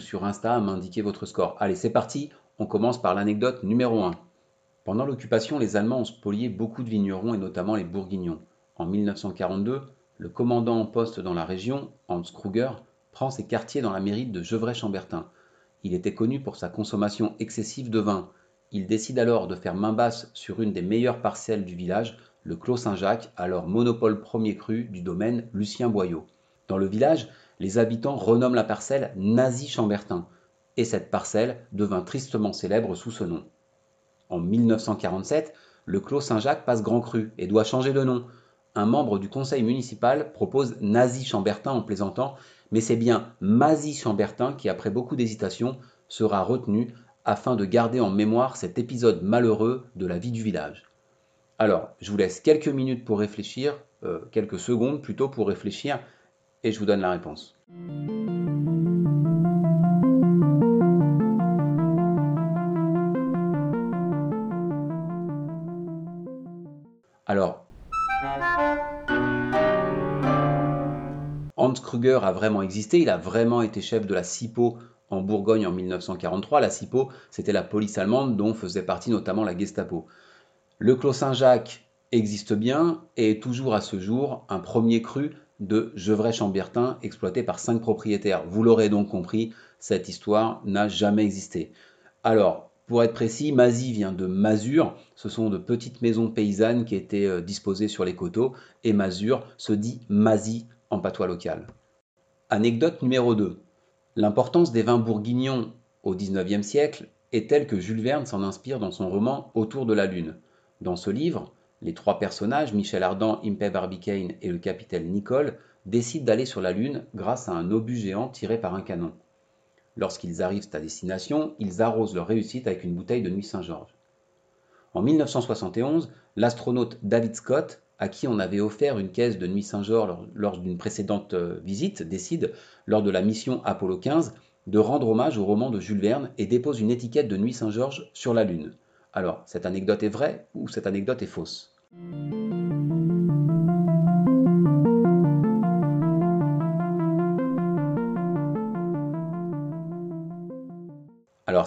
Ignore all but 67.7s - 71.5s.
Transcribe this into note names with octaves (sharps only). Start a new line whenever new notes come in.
E6
G5
C#3
F4
D4
B2 D4 F#6
D3 F#3 C#4 D#4 G4
C4 F4 D5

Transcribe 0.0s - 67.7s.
sur Insta à m'indiquer votre score. Allez, c'est parti. On commence par l'anecdote numéro 1. Pendant l'occupation, les Allemands ont spolié beaucoup de vignerons et notamment les bourguignons. En 1942, le commandant en poste dans la région, Hans Kruger, prend ses quartiers dans la mairie de Gevrey-Chambertin. Il était connu pour sa consommation excessive de vin. Il décide alors de faire main basse sur une des meilleures parcelles du village le Clos Saint-Jacques, alors monopole premier cru du domaine Lucien Boyau. Dans le village, les habitants renomment la parcelle Nazy-Chambertin, et cette parcelle devint tristement célèbre sous ce nom. En 1947, le Clos Saint-Jacques passe grand cru et doit changer de nom. Un membre du conseil municipal propose Nazy-Chambertin en plaisantant, mais c'est bien Mazy-Chambertin qui, après beaucoup d'hésitation, sera retenu afin de garder en mémoire cet épisode malheureux de la vie du village. Alors, je vous laisse quelques minutes pour réfléchir, euh, quelques secondes plutôt pour réfléchir, et je vous donne la réponse. Alors,